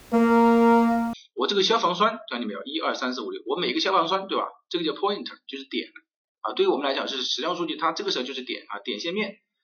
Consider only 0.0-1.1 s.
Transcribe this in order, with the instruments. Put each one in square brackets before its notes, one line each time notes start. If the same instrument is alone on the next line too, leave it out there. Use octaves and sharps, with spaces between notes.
[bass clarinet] A#3 [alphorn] A#4